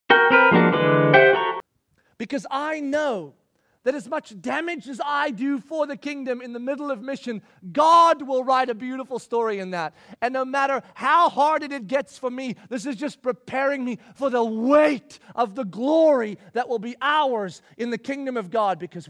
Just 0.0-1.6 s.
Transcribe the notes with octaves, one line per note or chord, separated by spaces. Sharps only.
F#4 A#4 G5
C4 A#4 B4
F3 G#3 A#3 D4 F#4
D3 E3 G#3 B4 D6
G4 C5 E5 F#5 G5
F#4 A4 A#5 C#6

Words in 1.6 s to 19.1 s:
Because I know that as much damage as I do for the kingdom in the middle of mission, God will write a beautiful story in that. And no matter how hard it gets for me, this is just preparing me for the weight of the glory that will be ours in the kingdom of God because